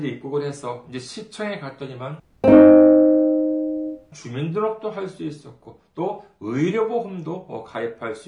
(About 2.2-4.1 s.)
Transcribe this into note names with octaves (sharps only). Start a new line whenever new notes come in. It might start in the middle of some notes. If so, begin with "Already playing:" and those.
C4 D#4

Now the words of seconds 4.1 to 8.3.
주민등록도 할수 있었고 또 의료보험도 어, 가입할 수